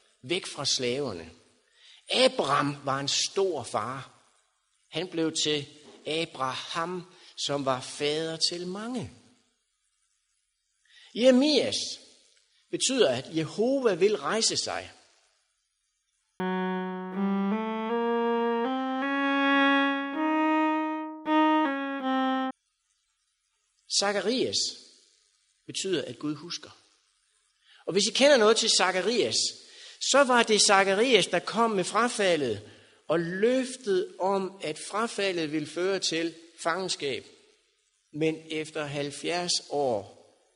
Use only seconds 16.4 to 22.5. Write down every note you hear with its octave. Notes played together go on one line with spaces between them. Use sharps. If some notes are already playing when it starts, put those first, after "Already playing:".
Already playing: F#3
G3
A3
A#3
C4
C#4
D#4
D#4
C#4
C4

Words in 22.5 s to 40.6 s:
Zakarias betyder, at Gud husker. Og hvis I kender noget til Zakarias, så var det Zakarias, der kom med frafaldet og løftet om, at frafaldet ville føre til fangenskab. Men efter 70 år